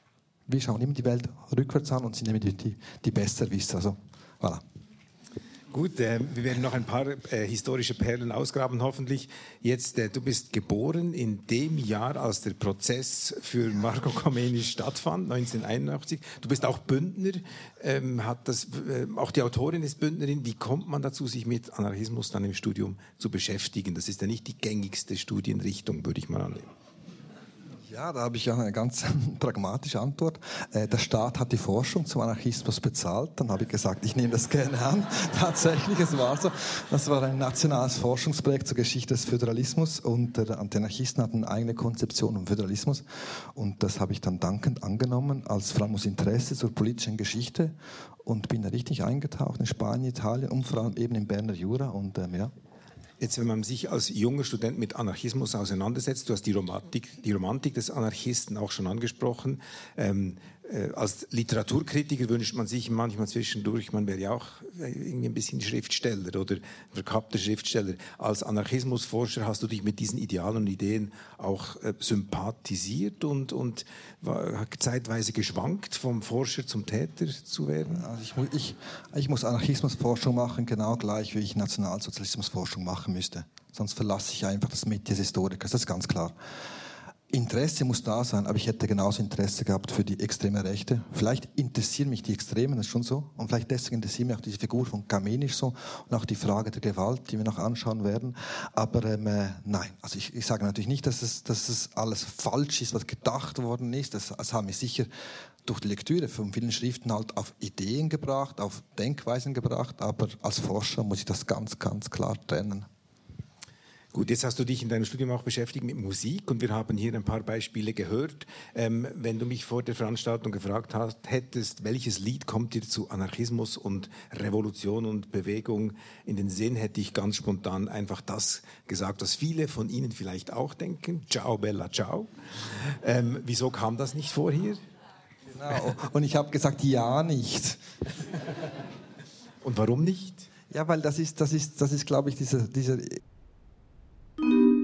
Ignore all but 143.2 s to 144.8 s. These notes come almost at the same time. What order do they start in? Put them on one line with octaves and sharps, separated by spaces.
D#4 B3 D4 G4